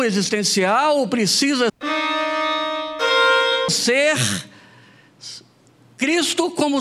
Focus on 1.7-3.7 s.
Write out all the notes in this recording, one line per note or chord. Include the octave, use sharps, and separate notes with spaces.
D4 D#4
A#4 C5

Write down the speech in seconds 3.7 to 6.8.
ser Cristo como